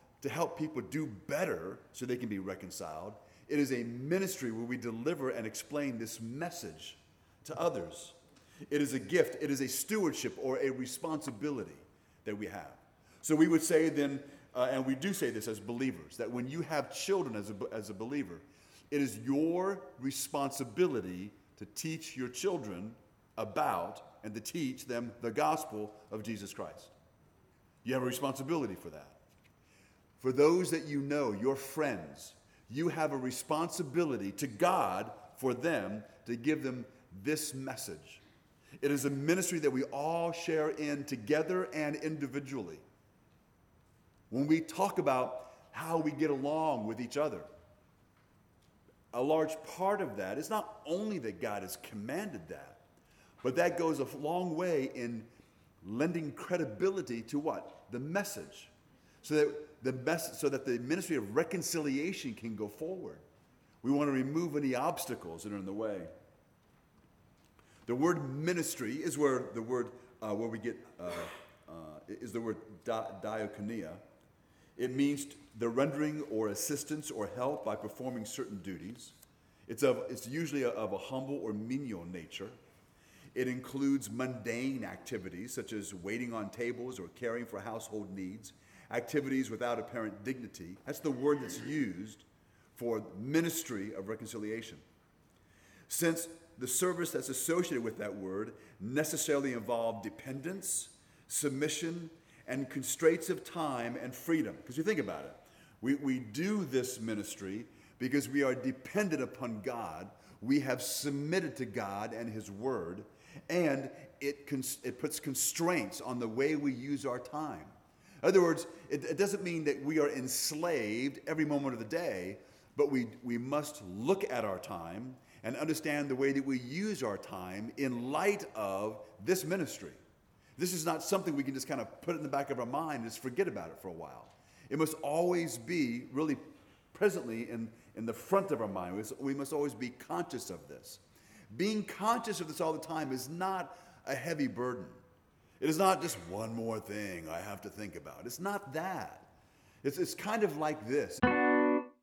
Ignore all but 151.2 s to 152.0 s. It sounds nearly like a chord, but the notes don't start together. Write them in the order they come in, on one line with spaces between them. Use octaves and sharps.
B3 F#4 D4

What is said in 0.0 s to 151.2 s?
to help people do better so they can be reconciled. It is a ministry where we deliver and explain this message to others. It is a gift, it is a stewardship or a responsibility that we have. So we would say then, uh, and we do say this as believers, that when you have children as a, as a believer, it is your responsibility to teach your children about and to teach them the gospel of Jesus Christ. You have a responsibility for that. For those that you know, your friends, you have a responsibility to God for them to give them this message. It is a ministry that we all share in together and individually when we talk about how we get along with each other. A large part of that is not only that God has commanded that, but that goes a long way in lending credibility to what? The message. So that the mess- so that the ministry of reconciliation can go forward. We want to remove any obstacles that are in the way. The word ministry is where the word uh, where we get uh, uh, is the word di- diakonia, it means the rendering or assistance or help by performing certain duties. It's, of, it's usually of a humble or menial nature. It includes mundane activities such as waiting on tables or caring for household needs, activities without apparent dignity. That's the word that's used for ministry of reconciliation. Since the service that's associated with that word necessarily involved dependence, submission, and constraints of time and freedom. Because you think about it, we, we do this ministry because we are dependent upon God. We have submitted to God and His Word, and it, cons- it puts constraints on the way we use our time. In other words, it, it doesn't mean that we are enslaved every moment of the day, but we, we must look at our time and understand the way that we use our time in light of this ministry. This is not something we can just kind of put in the back of our mind and just forget about it for a while. It must always be really presently in, in the front of our mind. We must always be conscious of this. Being conscious of this all the time is not a heavy burden. It is not just one more thing I have to think about. It's not that. It's, it's kind of like this.